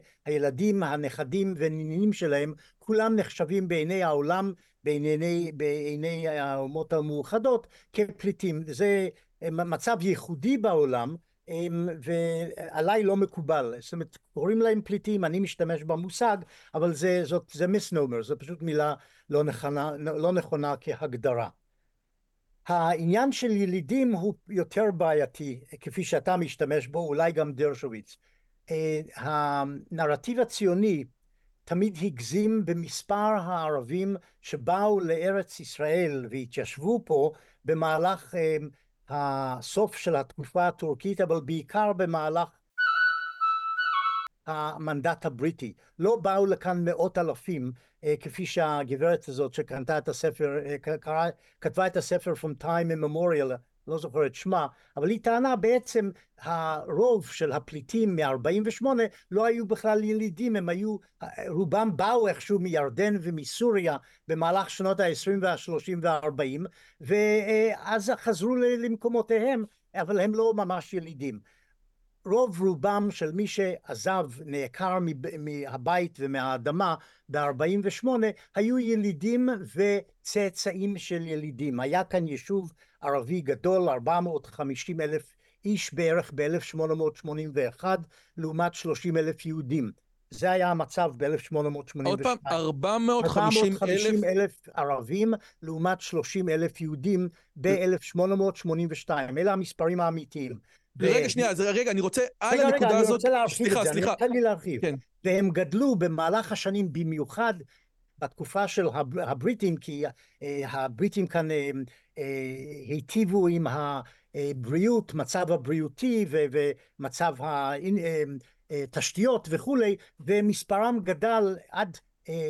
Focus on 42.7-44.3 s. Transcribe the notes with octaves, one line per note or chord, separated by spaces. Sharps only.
F#6
E6
F#6
E6
F#6
E6
C#6
E6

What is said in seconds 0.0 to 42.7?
הילדים, הנכדים ונינים שלהם, כולם נחשבים בעיני העולם, בעיני, בעיני האומות המאוחדות, כפליטים. זה אה, מצב ייחודי בעולם, אמ, ועליי לא מקובל, זאת אומרת קוראים להם פליטים, אני משתמש במושג, אבל זה, זאת, זה מיסנומר, זו פשוט מילה לא נכונה, לא נכונה כהגדרה. העניין של ילידים הוא יותר בעייתי, כפי שאתה משתמש בו, אולי גם דרשוביץ. אה, הנרטיב הציוני תמיד הגזים במספר הערבים שבאו לארץ ישראל והתיישבו פה במהלך אה, הסוף של התקופה הטורקית, אבל בעיקר במהלך